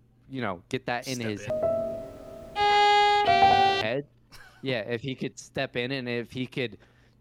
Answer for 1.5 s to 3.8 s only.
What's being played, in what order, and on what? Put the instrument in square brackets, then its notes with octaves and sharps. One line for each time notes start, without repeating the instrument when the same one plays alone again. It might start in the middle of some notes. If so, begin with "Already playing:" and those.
Already playing: [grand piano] D#5
E5
[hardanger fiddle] G#4
[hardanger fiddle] G4 [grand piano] F5
[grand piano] G5
F#5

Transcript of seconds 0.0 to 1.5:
you know, get that in Step his in.